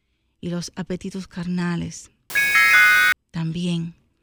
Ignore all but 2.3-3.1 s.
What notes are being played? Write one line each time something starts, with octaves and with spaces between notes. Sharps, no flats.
G#6 C#7 D#7
E6 G#6 A#6 C7 C#7 D#7
D#6 F#6 G#6 C7 D#7
G6